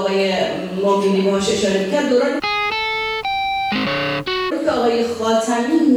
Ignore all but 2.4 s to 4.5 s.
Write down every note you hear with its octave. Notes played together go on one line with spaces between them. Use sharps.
G#4
A4
G5
G#3 C4
D3 C#5
F#4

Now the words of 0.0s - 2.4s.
آقای مبینی باش اشاره می‌کرد. دورانی